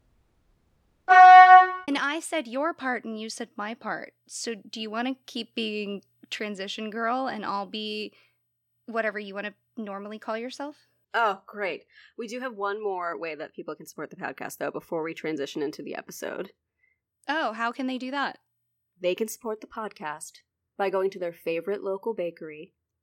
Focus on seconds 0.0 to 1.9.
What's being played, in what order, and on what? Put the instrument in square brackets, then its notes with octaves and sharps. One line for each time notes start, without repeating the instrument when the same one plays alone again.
[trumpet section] F#4